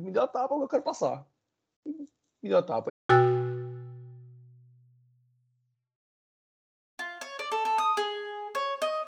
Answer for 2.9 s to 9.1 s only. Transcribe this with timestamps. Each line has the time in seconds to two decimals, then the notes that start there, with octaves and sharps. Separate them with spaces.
3.09 B2 F#4 G5 G#5 E6 A6
6.99 F4
7.21 C#5
7.39 D5
7.52 A4
7.65 A4
7.78 D#6
7.97 G#4
8.55 C#5
8.82 D#5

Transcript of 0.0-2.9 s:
Me deu a tapa, eu quero passar. Me deu a tapa.